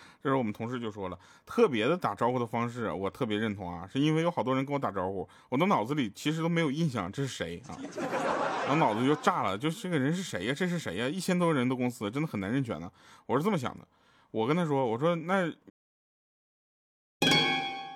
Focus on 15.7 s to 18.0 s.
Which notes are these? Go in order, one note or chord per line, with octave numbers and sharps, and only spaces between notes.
G5 G#5 C#6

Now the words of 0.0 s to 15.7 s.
这时候我们同事就说了，特别的打招呼的方式，我特别认同啊，是因为有好多人跟我打招呼，我的脑子里其实都没有印象这是谁啊，然后脑子就炸了，就这个人是谁呀？这是谁呀？一千多人的公司真的很难认全呢。我是这么想的，我跟他说，我说那